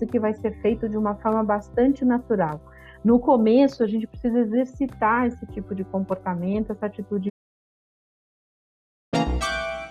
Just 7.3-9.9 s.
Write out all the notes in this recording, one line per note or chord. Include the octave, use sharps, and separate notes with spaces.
A2 C#3 E3 A#3 F5 A#5
B1
E5 G5 C#6 D6 F#6 G6